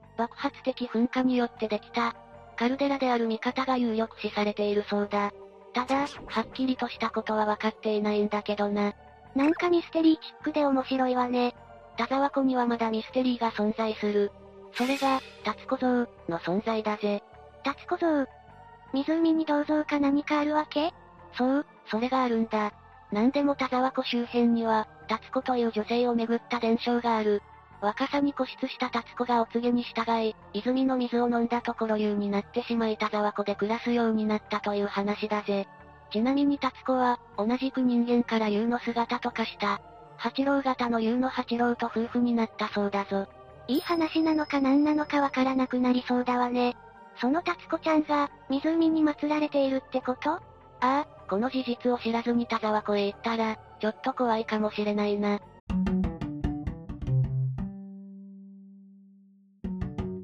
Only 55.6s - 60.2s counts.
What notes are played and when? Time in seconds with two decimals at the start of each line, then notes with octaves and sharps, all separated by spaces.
55.70 F#3
55.86 F#3
56.04 E3
56.21 D3
56.44 D3
56.67 E3
56.89 D3
57.02 D3
57.07 C3
57.24 C3
57.58 G3
59.64 F#3
59.81 D3
59.98 F#2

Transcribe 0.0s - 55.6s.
爆発的噴火によってできた、カルデラである見方が有力視されているそうだ。ただ、はっきりとしたことは分かっていないんだけどな。なんかミステリーチックで面白いわね。田沢湖にはまだミステリーが存在する。それが、タツコ像の存在だぜ。タツコ像湖に銅像か何かあるわけ？そう、それがあるんだ。なんでも田沢湖周辺には、タツコという女性をめぐった伝承がある。若さに固執したタツコがお告げに従い、泉の水を飲んだところ流になってしまい田沢湖で暮らすようになったという話だぜ。ちなみにタツコは、同じく人間から竜の姿と化した、八郎型の竜の八郎と夫婦になったそうだぞ。いい話なのか何なのかわからなくなりそうだわね。そのタツコちゃんが、湖に祀られているってこと？ああ、この事実を知らずに田沢湖へ行ったら、ちょっと怖いかもしれないな。